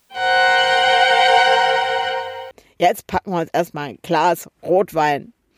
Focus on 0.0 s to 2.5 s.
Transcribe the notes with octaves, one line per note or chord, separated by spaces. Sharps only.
A#4 C5 F#5 G5